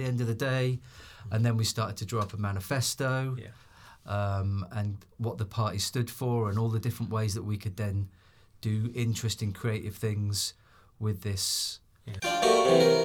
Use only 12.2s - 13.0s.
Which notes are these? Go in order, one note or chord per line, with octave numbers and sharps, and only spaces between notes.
D4 F4 G5
A3 A#3 F#4 G4
C3 E3
A#4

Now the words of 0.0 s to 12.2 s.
end of the day, and then we started to draw up a manifesto, Yeah. um, and what the party stood for, and all the different ways that we could then do interesting, creative things with this Yeah.